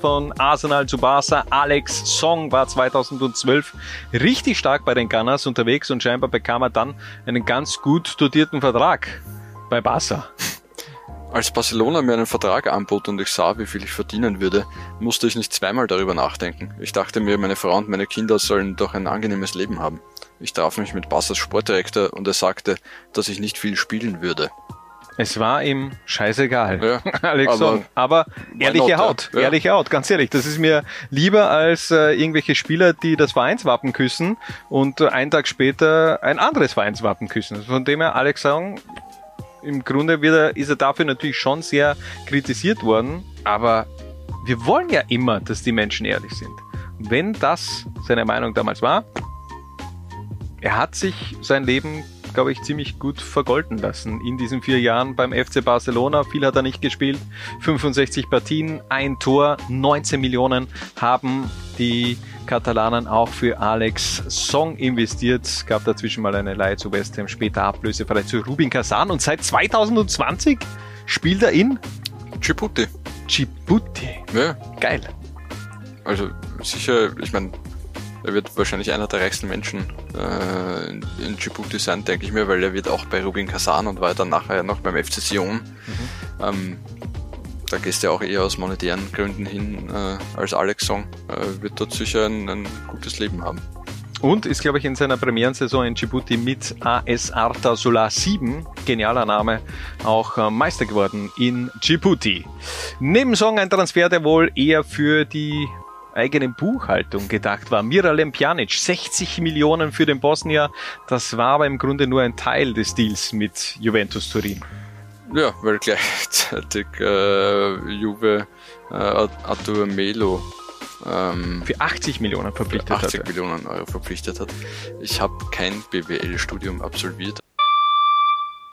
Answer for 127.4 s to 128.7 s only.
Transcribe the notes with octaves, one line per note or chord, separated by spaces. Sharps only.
D6